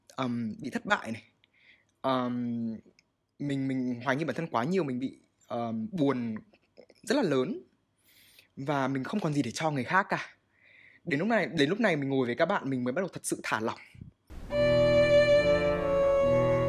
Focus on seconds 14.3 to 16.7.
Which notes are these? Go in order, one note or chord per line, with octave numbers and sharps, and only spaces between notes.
E2 B2 D5
F2 D3
C#5
E2 B2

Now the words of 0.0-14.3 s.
um, bị thất bại này. Um, mình mình hoài nghi bản thân quá nhiều mình bị um, buồn rất là lớn. Và mình không còn gì để cho người khác cả. Đến lúc này đến lúc này mình ngồi với các bạn mình mới bắt đầu thật sự thả lỏng.